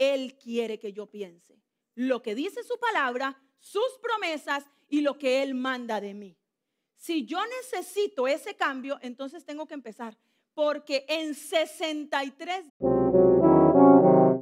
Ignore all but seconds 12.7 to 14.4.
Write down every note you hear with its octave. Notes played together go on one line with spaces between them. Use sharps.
C#2 C3 F#3 C4
C#2 C3 F#3
E2 D#3 F#3 C#4 E4
C3 F#3 C#4
C3 D#3 F#3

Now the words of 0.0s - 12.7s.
Él quiere que yo piense. Lo que dice su palabra, sus promesas y lo que Él manda de mí. Si yo necesito ese cambio, entonces tengo que empezar. Porque en 63